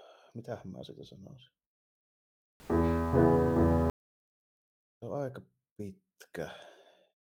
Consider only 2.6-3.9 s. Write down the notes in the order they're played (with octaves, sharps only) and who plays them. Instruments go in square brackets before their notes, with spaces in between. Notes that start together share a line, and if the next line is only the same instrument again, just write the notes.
[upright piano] E2
C#3 E3 B3
E2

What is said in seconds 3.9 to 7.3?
Se on aika pitkä.